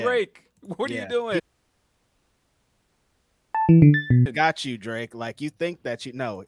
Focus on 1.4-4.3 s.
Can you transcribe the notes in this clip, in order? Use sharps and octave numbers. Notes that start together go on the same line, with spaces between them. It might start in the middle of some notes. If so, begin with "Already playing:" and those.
A5
E3
D3
A6
B2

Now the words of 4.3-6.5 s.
He got you, Drake. Like you think that you know.